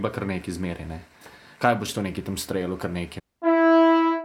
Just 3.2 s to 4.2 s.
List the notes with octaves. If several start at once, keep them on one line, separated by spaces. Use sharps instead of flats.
E4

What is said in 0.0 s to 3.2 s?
bila kar neki zmeraj. Kaj boš to neki tam streljal, kar neki.